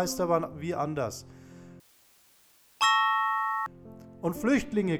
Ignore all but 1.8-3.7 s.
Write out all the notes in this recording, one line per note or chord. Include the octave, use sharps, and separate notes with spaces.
A5 C#6 E6 A#6